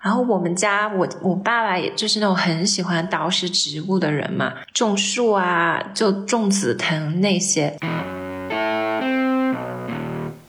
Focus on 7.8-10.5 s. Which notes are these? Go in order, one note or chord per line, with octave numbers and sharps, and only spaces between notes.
B2 E3
F#2
E4 A4
C4
B1
D#2 A#2